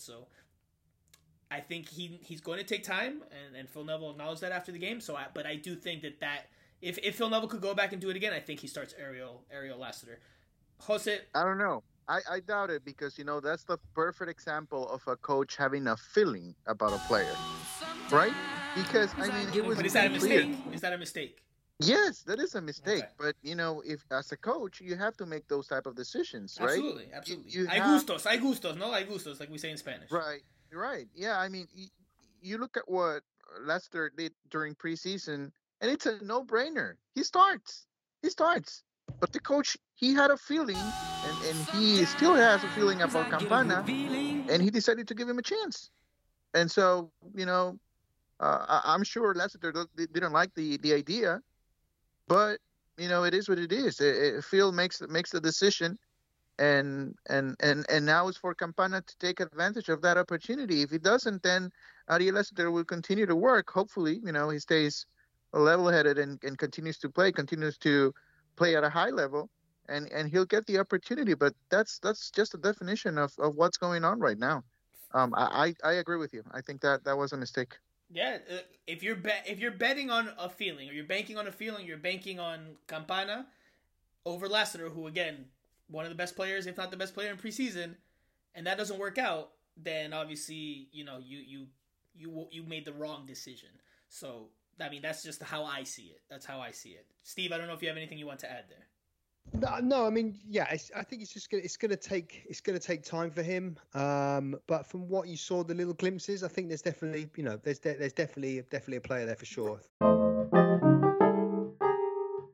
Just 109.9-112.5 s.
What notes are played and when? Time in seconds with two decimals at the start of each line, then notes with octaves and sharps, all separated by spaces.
110.01 E2 A3 C5 D#5
110.52 F3 G#3 G4 D#5 A6
110.82 C#3 F#3 D#4
111.03 G4
111.21 G3 E4 G#4 A4
111.81 G4 G#4 A#5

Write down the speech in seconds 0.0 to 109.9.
So I think he he's going to take time, and, and Phil Neville acknowledged that after the game. So, I, but I do think that that if, if Phil Neville could go back and do it again, I think he starts Ariel Ariel Lassiter. Jose, I don't know. I, I doubt it because you know that's the perfect example of a coach having a feeling about a player, right? Because I mean, it was. But is that a clear. mistake? Is that a mistake? Yes, that is a mistake. Okay. But you know, if as a coach, you have to make those type of decisions, right? Absolutely, absolutely. you hay have- gustos, hay gustos, no hay gustos, like we say in Spanish. Right, right. Yeah, I mean, you, you look at what Lassiter did during preseason, and it's a no-brainer. He starts. He starts. But the coach, he had a feeling, and, and he still has a feeling about Campana, and he decided to give him a chance. And so, you know, uh, I, I'm sure they didn't like the, the idea, but you know, it is what it is. It, it, Phil makes makes the decision, and and and and now it's for Campana to take advantage of that opportunity. If he doesn't, then Ariel Lassiter will continue to work. Hopefully, you know, he stays level-headed and, and continues to play, continues to play at a high level, and and he'll get the opportunity. But that's that's just a definition of, of what's going on right now. Um, I, I I agree with you. I think that that was a mistake. Yeah, uh, if you're bet if you're betting on a feeling or you're banking on a feeling, you're banking on Campana over Lassiter, who again one of the best players, if not the best player in preseason, and that doesn't work out, then obviously you know you you you you made the wrong decision. So I mean that's just how I see it. That's how I see it. Steve, I don't know if you have anything you want to add there. No, no, I mean, yeah, it's, I think it's just gonna, it's gonna take, it's gonna take time for him. Um, but from what you saw, the little glimpses, I think there's definitely, you know, there's, de- there's definitely, definitely a player there for sure.